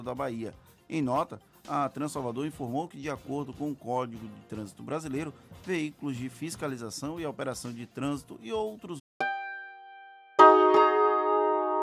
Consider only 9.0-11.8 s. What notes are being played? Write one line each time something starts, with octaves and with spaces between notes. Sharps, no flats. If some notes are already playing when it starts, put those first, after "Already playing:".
G5
D#4 F#4 G#4 D#5
G#4 A#5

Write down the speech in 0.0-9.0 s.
da Bahia. Em nota, a Transalvador informou que, de acordo com o Código de Trânsito Brasileiro, veículos de fiscalização e operação de trânsito e outros